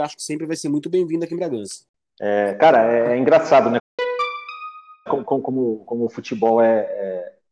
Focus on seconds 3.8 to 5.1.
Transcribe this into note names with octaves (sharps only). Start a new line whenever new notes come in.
B4
D6
D#6